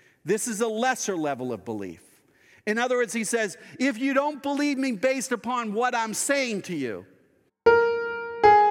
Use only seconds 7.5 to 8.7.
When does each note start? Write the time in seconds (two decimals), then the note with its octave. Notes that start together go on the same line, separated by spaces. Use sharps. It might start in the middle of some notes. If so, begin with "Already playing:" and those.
7.66 A#4
8.44 G#4